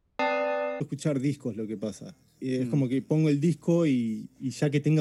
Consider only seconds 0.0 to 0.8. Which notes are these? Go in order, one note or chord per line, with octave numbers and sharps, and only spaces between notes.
C4 B4 D5 A5 D#6 C7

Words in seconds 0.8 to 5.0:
escuchar discos, lo que pasa. Es mm. como que pongo el disco y, ya que tenga